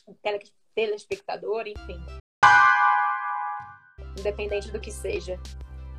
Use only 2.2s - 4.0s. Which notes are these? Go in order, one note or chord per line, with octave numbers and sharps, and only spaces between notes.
G#5 B5 C6 D6 F#6 G6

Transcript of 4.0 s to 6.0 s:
independente do que seja.